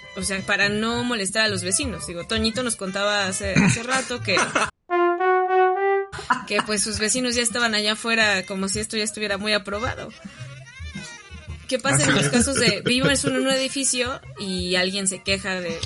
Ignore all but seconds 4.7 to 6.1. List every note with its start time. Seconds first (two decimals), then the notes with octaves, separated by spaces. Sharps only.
4.90 F4
5.19 F#4
5.47 F#4
5.75 G4